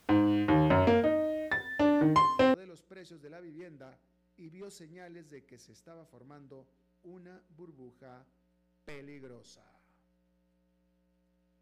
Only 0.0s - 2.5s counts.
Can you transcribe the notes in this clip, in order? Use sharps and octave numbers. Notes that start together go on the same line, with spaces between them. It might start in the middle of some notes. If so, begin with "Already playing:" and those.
G#2
D#2
F#2
A#3
D#4
A6
D4
D#3
C6
C4